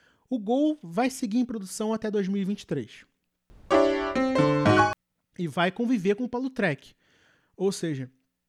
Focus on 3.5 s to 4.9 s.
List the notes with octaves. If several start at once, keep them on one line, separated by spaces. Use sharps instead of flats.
D4 E4 G4 C#5
C4
D3 C5
G#2 F#4
G#5 C#6 F#6